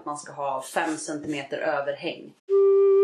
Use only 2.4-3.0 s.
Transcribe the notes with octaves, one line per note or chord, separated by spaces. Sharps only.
G4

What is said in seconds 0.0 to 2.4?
man ska ha 5 cm överhäng.